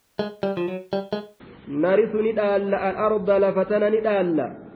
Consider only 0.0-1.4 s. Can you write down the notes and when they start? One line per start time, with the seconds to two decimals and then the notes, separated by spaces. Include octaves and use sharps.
0.19 G#3
0.43 G3
0.57 F3
0.68 F#3
0.93 G3
1.13 G#3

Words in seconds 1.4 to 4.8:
نرث ندال الأرض لفتنا ندال.